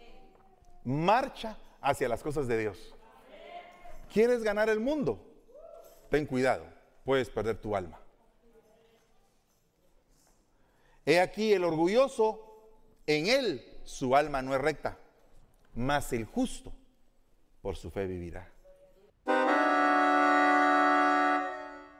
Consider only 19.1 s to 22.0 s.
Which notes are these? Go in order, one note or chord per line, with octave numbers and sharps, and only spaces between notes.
C4 D#4 G4 B4 C5
D4 F#4 C#5 D#5 E5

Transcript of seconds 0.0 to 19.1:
Marcha hacia las cosas de Dios. ¿Quieres ganar el mundo? Ten cuidado, puedes perder tu alma. He aquí el orgulloso, en él su alma no es recta, mas el justo por su fe vivirá.